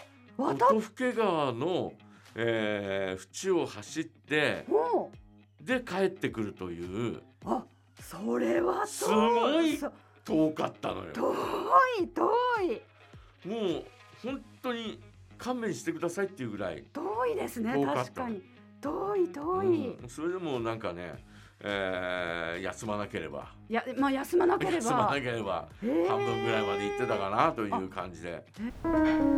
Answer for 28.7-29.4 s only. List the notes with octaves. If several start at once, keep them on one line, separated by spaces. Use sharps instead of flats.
E4
D#4
C#4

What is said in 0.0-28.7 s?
音更川の、えー、淵を走ってもで帰ってくるという。うあそれは遠すごいそ遠かったのよ。遠い遠い。もう本当に勘弁してくださいっていうぐらい、遠いですね確かに遠い遠い、うん。それでもなんかね、えー休まなければ。いやまあ休まなけれ休まばなければ半分ぐらいまで行ってたかなという感じで。